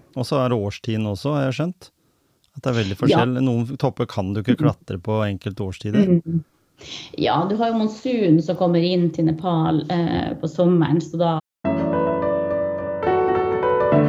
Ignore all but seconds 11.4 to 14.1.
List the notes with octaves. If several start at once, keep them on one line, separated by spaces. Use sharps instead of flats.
F#2 E3 A3 E5
D5
B4
E5
D5
D5
D5
A4
F#4
F#4
A4
A4
B4
D5
D3 A3 E5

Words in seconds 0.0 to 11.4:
Og så er det årstiden også, har jeg skjønt. At det er veldig forskjell. Noen topper kan du ikke klatre på enkelte årstider. Ja, du har jo monsun som kommer inn til Nepal eh, på sommeren, så da